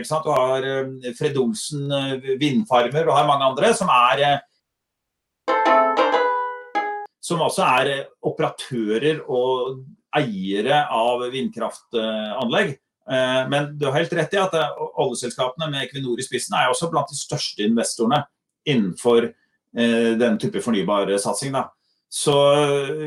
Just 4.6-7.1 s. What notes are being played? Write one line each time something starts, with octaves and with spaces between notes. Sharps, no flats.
A4 C5
C#3 A3 C4 A4
C#4 D4 A#4 C5
G#4 B4
G#4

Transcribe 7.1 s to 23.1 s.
som også er operatører og eiere av vindkraftanlegg. Eh, men du har helt rett i at eh, oljeselskapene med Equinor i spissen er også blant de største investorene innenfor eh, den type fornybarsatsing. Så